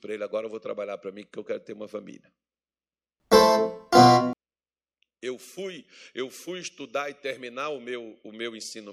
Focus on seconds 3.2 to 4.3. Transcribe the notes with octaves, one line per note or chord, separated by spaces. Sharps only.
A3 E4 A4 C5
B2 B3 F4